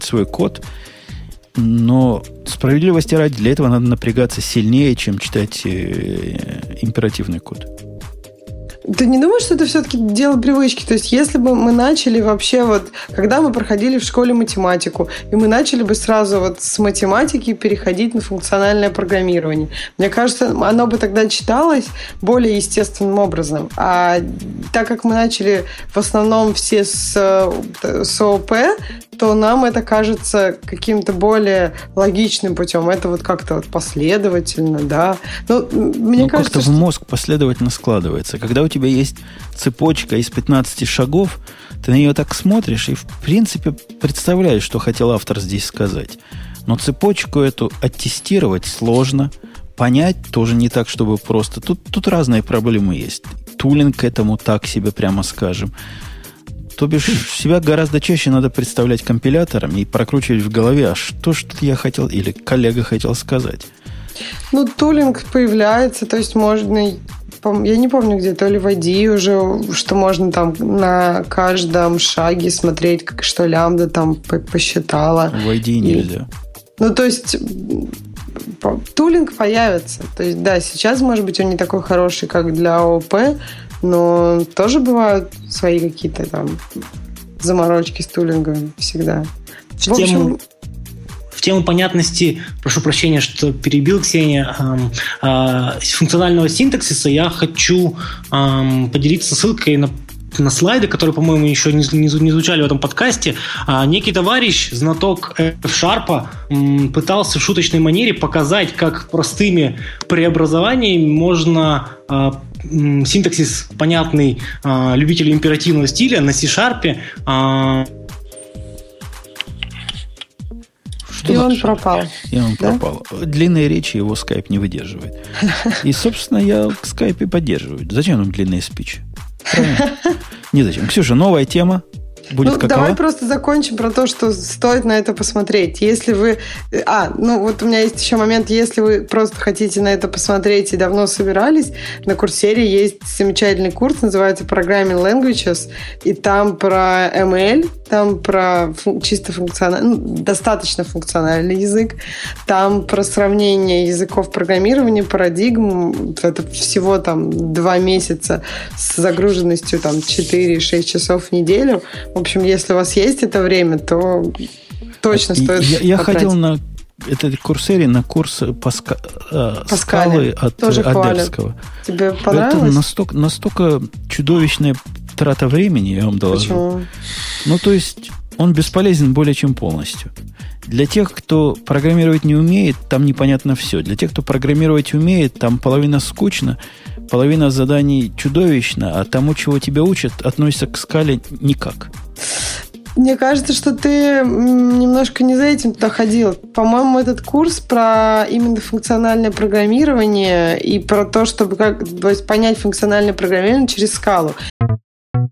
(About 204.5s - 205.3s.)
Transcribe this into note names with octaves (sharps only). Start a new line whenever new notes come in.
A#2
A2
B2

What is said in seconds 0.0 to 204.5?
свой код, но справедливости ради, для этого надо напрягаться сильнее, чем читать э, императивный код. Ты не думаешь, что это все-таки дело привычки? То есть, если бы мы начали вообще вот, когда мы проходили в школе математику, и мы начали бы сразу вот с математики переходить на функциональное программирование, мне кажется, оно бы тогда читалось более естественным образом. А так как мы начали в основном все с, с ООП, то нам это кажется каким-то более логичным путем. Это вот как-то вот последовательно, да. Ну, мне ну, кажется, как-то что... в мозг последовательно складывается. Когда у тебя есть цепочка из 15 шагов, ты на нее так смотришь и, в принципе, представляешь, что хотел автор здесь сказать. Но цепочку эту оттестировать сложно, понять тоже не так, чтобы просто. Тут, тут разные проблемы есть. Тулинг к этому так себе, прямо скажем. То бишь, себя гораздо чаще надо представлять компилятором и прокручивать в голове, а что ж я хотел, или коллега хотел сказать. Ну, тулинг появляется, то есть можно я не помню где, то ли в ID уже, что можно там на каждом шаге смотреть, как что лямбда там посчитала. В ID нельзя. Ну, то есть тулинг появится. То есть, да, сейчас, может быть, он не такой хороший, как для ООП, но тоже бывают свои какие-то там заморочки с тулингом всегда. В, в общем, в тему понятности, прошу прощения, что перебил Ксения, э, функционального синтаксиса я хочу поделиться ссылкой на на слайды, которые, по-моему, еще не, не, не звучали в этом подкасте, а, некий товарищ, знаток F-Sharp, пытался в шуточной манере показать, как простыми преобразованиями можно а, синтаксис, понятный а, любителю императивного стиля на C-Sharp и он пропал. И он да? пропал. Длинные речи его скайп не выдерживает. И, собственно, я к скайпе поддерживаю. Зачем нам длинные спичи? Не зачем. Ксюша, новая тема будет ну, какова? Давай просто закончим про то, что стоит на это посмотреть. Если вы... А, ну вот у меня есть еще момент, если вы просто хотите на это посмотреть и давно собирались, на Курсере есть замечательный курс, называется Programming Languages, и там про ML, там про фун- чисто функциональный, ну, достаточно функциональный язык, там про сравнение языков программирования, парадигм, это всего там два месяца с загруженностью там 4-6 часов в неделю. В общем, если у вас есть это время, то точно стоит Я, я ходил на это курсере на курс Паска, э, скалы от Тоже Адерского. Тебе понравилось? Это настолько, настолько чудовищная трата времени, я вам доложу. Почему? Ну, то есть, он бесполезен более чем полностью. Для тех, кто программировать не умеет, там непонятно все. Для тех, кто программировать умеет, там половина скучно, половина заданий чудовищно, а тому, чего тебя учат, относится к скале никак. Мне кажется, что ты немножко не за этим туда ходил. По-моему, этот курс про именно функциональное программирование и про то, чтобы как, то есть понять функциональное программирование через скалу.